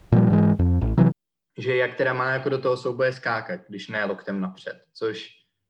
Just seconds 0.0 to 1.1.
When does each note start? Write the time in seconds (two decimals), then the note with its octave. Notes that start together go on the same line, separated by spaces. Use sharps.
0.12 A#2 F3 G3
0.30 G#2 E3 G#3
0.59 F2
0.81 A1
0.98 C3 E3 F#3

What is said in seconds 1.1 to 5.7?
že jak teda má jako do toho souboje skákat, když ne loktem napřed, což